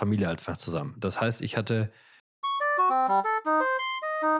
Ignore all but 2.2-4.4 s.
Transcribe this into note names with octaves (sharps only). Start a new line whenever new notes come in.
C#6
D5
F#4
C4
G3
A4
D#4
C5
C6
D#5
D#4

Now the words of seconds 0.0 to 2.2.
Familie einfach zusammen. Das heißt, ich hatte